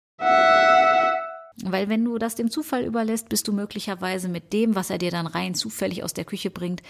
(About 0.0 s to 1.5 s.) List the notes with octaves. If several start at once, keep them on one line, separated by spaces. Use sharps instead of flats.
E5 F#5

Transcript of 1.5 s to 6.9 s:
Weil wenn du das dem Zufall überlässt, bist du möglicherweise mit dem, was er dir dann rein zufällig aus der Küche bringt,